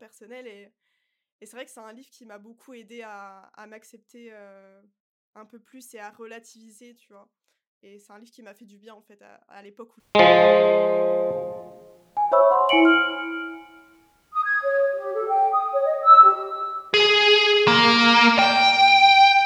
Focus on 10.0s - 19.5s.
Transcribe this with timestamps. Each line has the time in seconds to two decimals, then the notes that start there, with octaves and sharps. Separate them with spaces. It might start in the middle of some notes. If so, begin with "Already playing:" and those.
10.15 F3 G#3
12.17 G#5
12.32 C5 C#5 E5 B5 C#6 E6
12.51 F#5 C6
12.69 E4 G#5 C#7 D7 F#7
12.85 F6
14.33 D#6
14.45 G#6
14.62 C#5
14.94 G4
15.14 A4
15.29 G5
15.52 D#6
15.73 C#5
15.85 D#5
16.02 E6
16.23 G4
16.94 G#4
17.68 A#3
18.39 G5